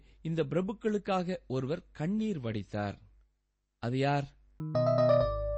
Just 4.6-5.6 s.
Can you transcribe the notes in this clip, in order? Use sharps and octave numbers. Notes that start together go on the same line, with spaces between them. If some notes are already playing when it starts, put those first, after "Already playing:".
Already playing: D#3
B2 D#5
E5
B2 D#5
D5
G#1 D5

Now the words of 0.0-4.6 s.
இந்த பிரபுக்களுக்காக ஒருவர் கண்ணீர் வடித்தார். அது யார்?